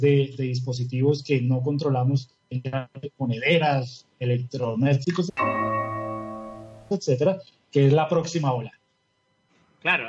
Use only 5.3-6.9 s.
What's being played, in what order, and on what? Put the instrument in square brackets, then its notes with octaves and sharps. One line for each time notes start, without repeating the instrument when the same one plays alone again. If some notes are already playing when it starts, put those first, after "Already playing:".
[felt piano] A2 D#5 C#6 A#6 C#7 E7